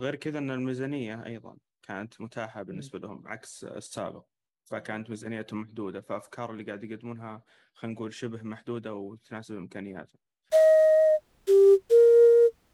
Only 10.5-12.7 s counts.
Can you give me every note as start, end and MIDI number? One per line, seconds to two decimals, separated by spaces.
10.53 11.15 75
11.48 11.74 67
11.90 12.46 70